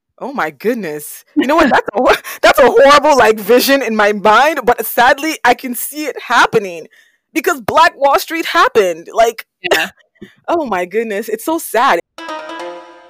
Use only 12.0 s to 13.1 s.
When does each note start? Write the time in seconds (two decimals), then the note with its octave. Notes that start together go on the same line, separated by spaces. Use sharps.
12.18 E4
12.28 D#4
12.39 D#3
12.49 E4
12.59 F3